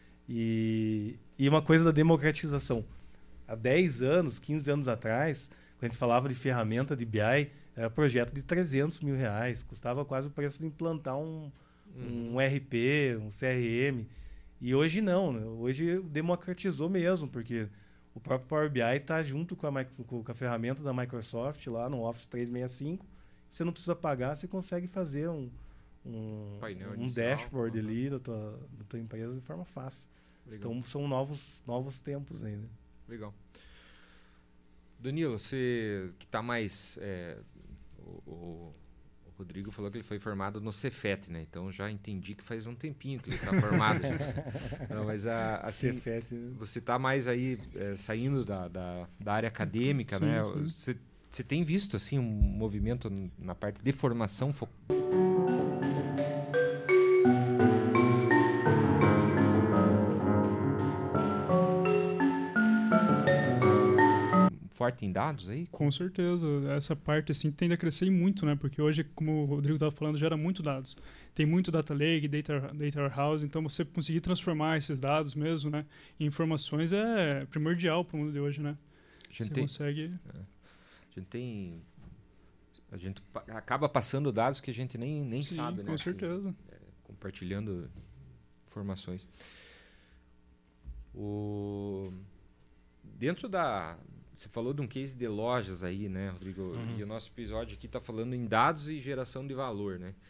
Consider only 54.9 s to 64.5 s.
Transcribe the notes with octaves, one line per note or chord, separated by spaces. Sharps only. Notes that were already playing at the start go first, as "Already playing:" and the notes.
Already playing: D3 F#4
F#3 D4
F3
B3
D3
C#3 C#4
D3
C#3
D5
B4
F#4
B2 B3
A2 B3
B2 F4
D4
A2 D3
F#2
G#2 F4
G#2 C#4
A2
G#2 F#3
G#2
D3
F#2
G#2
D3
C#3
C#3 D4
D3 G#3
F3 F#3
G#4
C#4
A3
F3 G#3
D3
D3 C#5
B2
G#2 F#4
D4
F#3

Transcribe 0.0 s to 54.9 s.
E, e uma coisa da democratização há 10 anos, 15 anos atrás, quando a gente falava de ferramenta de BI, era projeto de 300 mil reais, custava quase o preço de implantar um, uhum. um RP, um CRM. E hoje não, né? hoje democratizou mesmo, porque o próprio Power BI está junto com a, com a ferramenta da Microsoft lá no Office 365. Você não precisa pagar, você consegue fazer um, um, um dashboard uhum. ali da tua, da tua empresa de forma fácil. Legal. Então são novos, novos tempos ainda. Legal. Danilo, você que está mais. É, o, o, Rodrigo falou que ele foi formado no Cefet, né? Então já entendi que faz um tempinho que ele está formado. Não, mas a, assim, Cefet. Né? você está mais aí é, saindo da, da, da, área acadêmica, sim, né? Sim. Você você tem visto assim um movimento na parte de formação fo